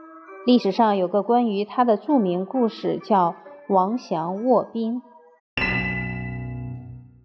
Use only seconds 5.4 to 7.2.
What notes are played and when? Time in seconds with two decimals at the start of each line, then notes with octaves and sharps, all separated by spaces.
5.57 B1 F#2 B2 B6 E7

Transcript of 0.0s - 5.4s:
历史上有个关于他的著名故事，叫王祥卧冰。